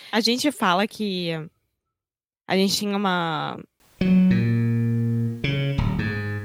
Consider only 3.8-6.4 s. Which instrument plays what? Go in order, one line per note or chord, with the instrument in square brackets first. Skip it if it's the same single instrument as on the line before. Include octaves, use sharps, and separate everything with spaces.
[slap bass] F#3
A#2
C#3
D1
G#2